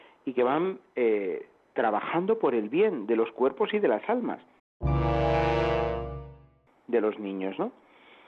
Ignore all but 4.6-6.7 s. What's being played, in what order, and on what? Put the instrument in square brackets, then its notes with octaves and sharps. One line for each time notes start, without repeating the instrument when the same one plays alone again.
[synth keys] C2 C#3 D6 [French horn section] A#2 E3